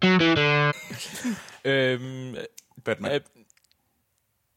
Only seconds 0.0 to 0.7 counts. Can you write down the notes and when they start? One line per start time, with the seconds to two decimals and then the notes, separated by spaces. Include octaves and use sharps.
0.04 F#3
0.21 E3
0.37 D3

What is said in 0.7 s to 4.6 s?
Øhm, Batman. øh,